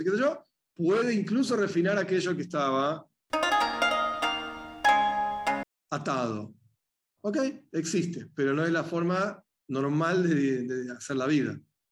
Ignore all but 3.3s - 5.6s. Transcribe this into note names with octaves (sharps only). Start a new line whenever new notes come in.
D#4
F4
G#4
D#3 A#3 A#4
F5
D#5
D#3 A#3 F5
C#3 G#3 G#5
C#3 G#3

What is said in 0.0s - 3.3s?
qué sé yo, puede incluso refinar aquello que estaba